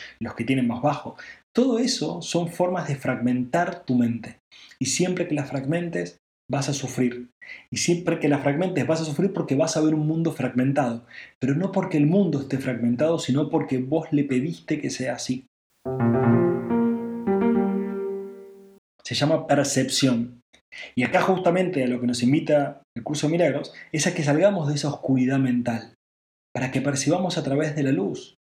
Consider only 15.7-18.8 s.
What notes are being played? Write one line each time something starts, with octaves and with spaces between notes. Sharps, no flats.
C3
A#2
C3
A#2
F3
A#3
G3
A#3
G3